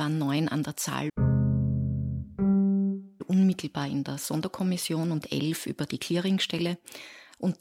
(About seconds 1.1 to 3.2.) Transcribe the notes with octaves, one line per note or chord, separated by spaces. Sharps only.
E2 C3 G#3
G3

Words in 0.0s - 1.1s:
waren neun an der Zahl